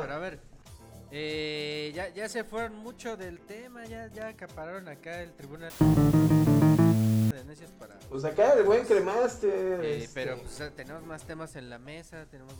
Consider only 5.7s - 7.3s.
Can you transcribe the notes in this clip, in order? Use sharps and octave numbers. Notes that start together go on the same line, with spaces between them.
A1 D#3
D3
A1 D#3
D#3
A2 D3
D#3
A2 E3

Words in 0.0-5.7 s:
Pero a ver, eh, ya, ya se fueron mucho del tema, ya, ya acapararon acá el Tribuna